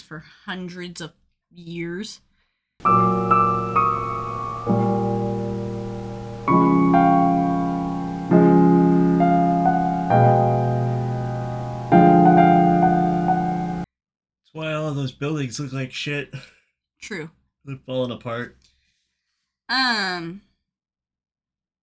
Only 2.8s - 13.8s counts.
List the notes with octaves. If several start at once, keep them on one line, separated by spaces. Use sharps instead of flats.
A#2 F#3 D6 E6
D6 E6
C#6 D#6
A#2 G3
C#3 F3 G#3 B5 C#6
F5 G5
C#3 F3 G#3
F5
F#5
B2 G#3 F5 G5
D3 F3 G#3 F5 G5
F#5
F5 G5
F#5
F#5